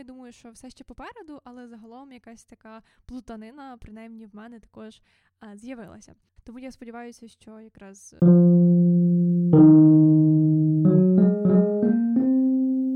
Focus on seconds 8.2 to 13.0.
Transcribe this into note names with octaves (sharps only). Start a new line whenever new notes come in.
F3
D#3
F#3
G#3
F#3
G#3
A#3
C4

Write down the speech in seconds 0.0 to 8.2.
думаю, що все ще попереду, але загалом якась така плутанина, принаймні в мене також з'явилася. Тому я сподіваюся, що якраз